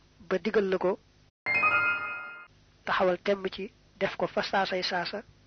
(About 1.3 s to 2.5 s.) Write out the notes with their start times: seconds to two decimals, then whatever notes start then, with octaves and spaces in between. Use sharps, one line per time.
1.46 C7
1.55 D#7
1.63 D#6
1.71 F6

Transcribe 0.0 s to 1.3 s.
ba digal la ko